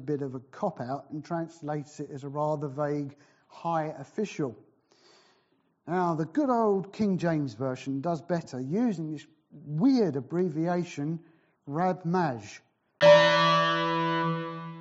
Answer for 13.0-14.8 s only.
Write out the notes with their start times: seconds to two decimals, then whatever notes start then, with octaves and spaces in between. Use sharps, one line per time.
13.02 E3 D5 A#5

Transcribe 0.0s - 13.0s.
bit of a cop out and translates it as a rather vague high official. Now, the good old King James Version does better, using this weird abbreviation, Rabmag,